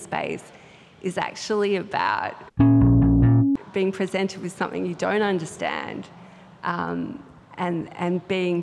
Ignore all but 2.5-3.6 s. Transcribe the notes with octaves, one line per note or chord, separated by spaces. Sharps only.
A#2 C#4
A#1
A#1
A#2